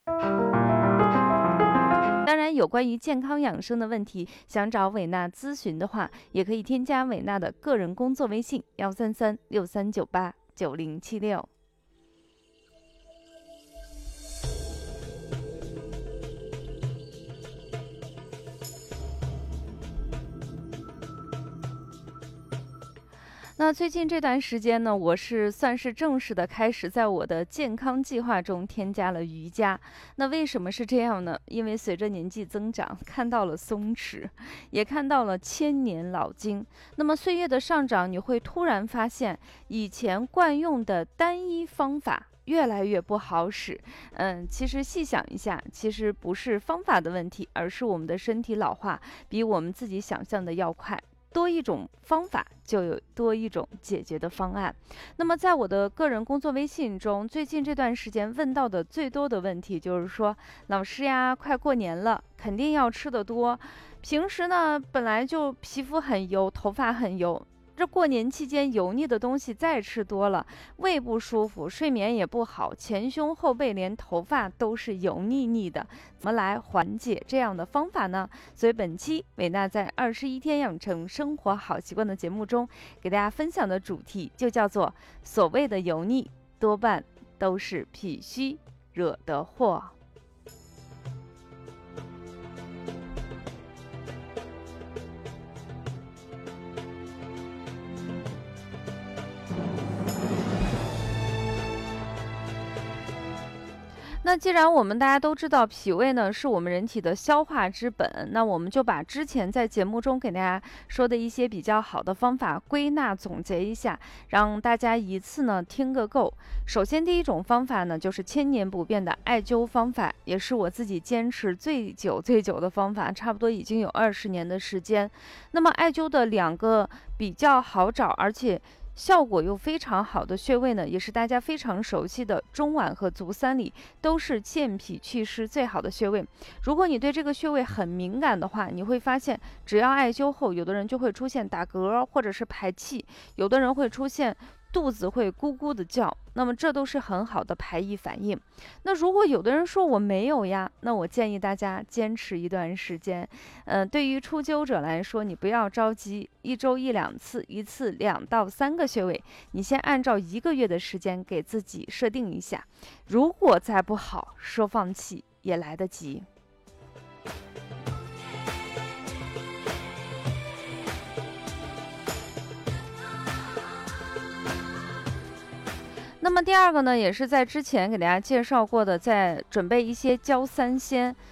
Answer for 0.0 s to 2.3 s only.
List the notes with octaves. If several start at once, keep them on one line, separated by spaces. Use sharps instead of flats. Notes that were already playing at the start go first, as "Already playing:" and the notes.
E4
G3
A#3
A#2
E4
G3
G#4
C4
E4
F3
G#4
C4
F4
G#3